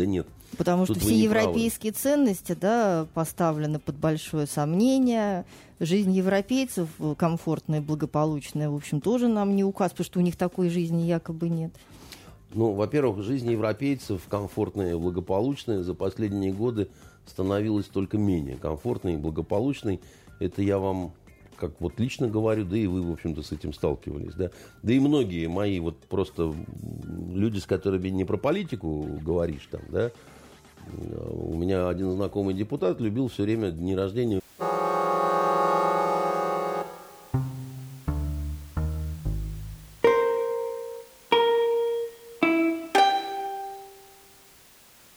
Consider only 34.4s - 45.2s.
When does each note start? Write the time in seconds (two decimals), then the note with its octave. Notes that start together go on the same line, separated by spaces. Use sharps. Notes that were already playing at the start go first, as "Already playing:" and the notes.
34.60 E3 F3 G3 F#4 G#4 C#5
37.34 C3
38.08 D2
38.77 D#2
39.25 G#1
40.04 A#4 C5
41.32 A#4
42.43 E4
42.95 G4 G5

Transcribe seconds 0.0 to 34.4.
нет. Потому что все европейские правы. ценности да, поставлены под большое сомнение. Жизнь европейцев комфортная, благополучная, в общем, тоже нам не указ, потому что у них такой жизни якобы нет. Ну, во-первых, жизнь европейцев комфортная и благополучная за последние годы становилась только менее комфортной и благополучной. Это я вам как вот лично говорю, да и вы, в общем-то, с этим сталкивались, да. Да и многие мои вот просто люди, с которыми не про политику говоришь там, да. У меня один знакомый депутат любил все время дни рождения